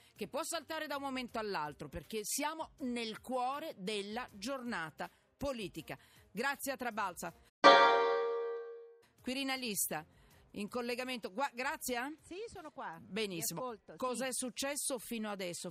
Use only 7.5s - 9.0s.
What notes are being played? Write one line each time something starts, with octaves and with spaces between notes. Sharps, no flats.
G4 A#4 C#5 F5 G5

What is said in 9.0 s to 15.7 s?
Quirinalista in collegamento. Gua- grazie. Sì, sono qua. Benissimo. Ascolto, Cosa sì. è successo fino adesso?